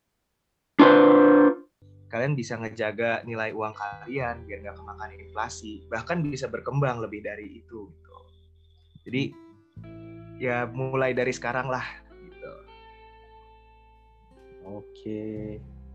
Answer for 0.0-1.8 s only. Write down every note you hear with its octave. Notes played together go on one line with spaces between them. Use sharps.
D4 F4 B4 C5